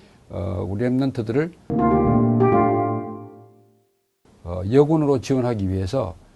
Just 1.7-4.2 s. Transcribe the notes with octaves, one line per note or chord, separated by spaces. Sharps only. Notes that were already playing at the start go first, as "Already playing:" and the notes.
Already playing: D2 C3 D#3 A#3
F4
G4
A#2 A3 D4
G4
A2 A3 D4 F4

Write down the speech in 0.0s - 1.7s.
어, 우리 랩런트들을